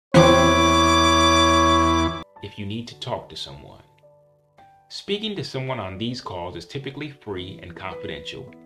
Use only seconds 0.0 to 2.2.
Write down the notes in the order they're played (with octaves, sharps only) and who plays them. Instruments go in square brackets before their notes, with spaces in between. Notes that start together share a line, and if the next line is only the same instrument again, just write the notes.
[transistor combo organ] E2 E4 [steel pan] E3 C4 [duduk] C#5 [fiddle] D6